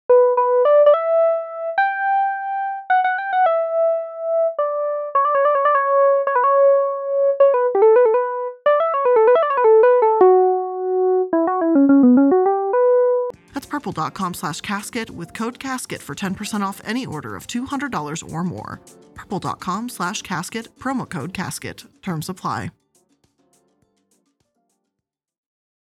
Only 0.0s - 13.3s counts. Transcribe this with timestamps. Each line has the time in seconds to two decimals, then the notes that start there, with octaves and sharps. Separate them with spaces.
0.09 B4
0.37 B4
0.65 D5
0.86 D5
0.94 E5
1.78 G5
2.90 F#5
3.04 F#5
3.18 G5
3.33 F#5
3.46 E5
4.59 D5
5.15 C#5
5.25 D5
5.35 C#5
5.45 D5
5.55 C#5
5.65 D5
5.75 C#5
6.27 C#5
6.35 B4
6.44 C#5
7.40 C#5
7.54 B4
7.75 G4
7.82 A4
7.96 B4
8.06 A4
8.14 B4
8.66 D5
8.80 E5
8.94 C#5
9.05 B4
9.16 A4
9.27 B4
9.35 E5
9.43 D5
9.50 C#5
9.57 B4
9.64 A4
9.83 B4
10.02 A4
10.21 F#4
11.33 E4
11.47 F#4
11.61 E4
11.75 C#4
11.89 C#4
12.03 B3
12.17 C#4
12.31 F#4
12.46 G4
12.73 B4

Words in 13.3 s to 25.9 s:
That's purple.com slash casket with code casket for 10% off any order of $200 or more. Purple.com slash casket, promo code casket. Terms apply.